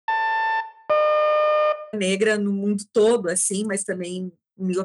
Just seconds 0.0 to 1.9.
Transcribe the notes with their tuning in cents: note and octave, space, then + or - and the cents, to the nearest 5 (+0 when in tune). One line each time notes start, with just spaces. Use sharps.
A5 +20
D#5 -45